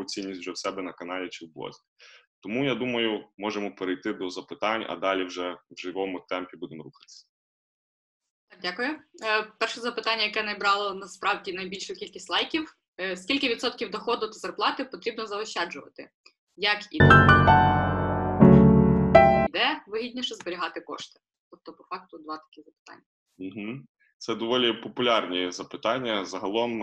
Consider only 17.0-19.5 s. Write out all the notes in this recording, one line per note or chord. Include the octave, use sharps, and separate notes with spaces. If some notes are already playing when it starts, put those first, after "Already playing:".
Already playing: F#1 F#2 D3 F#6 A6
E6 G6
D6 F#6
F#5 A5
D2 C#3 F#3 A3
E5 G5